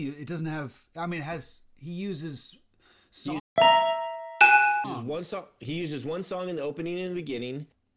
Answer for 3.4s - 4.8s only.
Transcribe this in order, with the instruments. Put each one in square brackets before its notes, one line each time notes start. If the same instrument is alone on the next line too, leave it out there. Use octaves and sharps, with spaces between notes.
[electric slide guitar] E5 A#5
[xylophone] G#5 F#6 E7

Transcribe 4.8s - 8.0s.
He uses one song. He uses one song in the opening and the beginning.